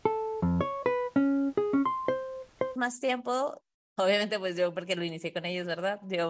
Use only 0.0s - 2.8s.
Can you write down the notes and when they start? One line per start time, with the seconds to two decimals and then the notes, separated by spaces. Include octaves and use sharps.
0.05 A4
0.42 F2
0.61 C#5
0.86 B4
1.16 C#4
1.57 G#4
1.73 C#4
1.85 C6
2.08 C5
2.61 C5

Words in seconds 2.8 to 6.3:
más tiempo, Obviamente, pues yo, porque lo inicié con ellos, ¿verdad? Llevo